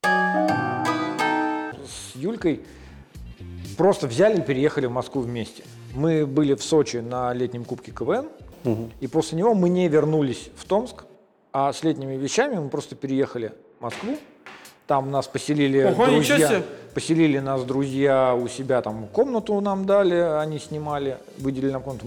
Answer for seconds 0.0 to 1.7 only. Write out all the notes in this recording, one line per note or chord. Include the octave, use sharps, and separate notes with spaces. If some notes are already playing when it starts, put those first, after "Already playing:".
F#3 D5 D#5 G#5
D#4 F#5
G#1 B2 G4
E4 B4 D#6
D#4 A4 G5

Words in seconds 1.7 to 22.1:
с Юлькой просто взяли и переехали в Москву вместе. Мы были в Сочи на летнем кубке КВН, и после него мы не вернулись в Томск, а с летними вещами мы просто переехали в Москву. Там нас поселили Ого, друзья, поселили нас друзья у себя, там комнату нам дали, они снимали, выделили нам комнату.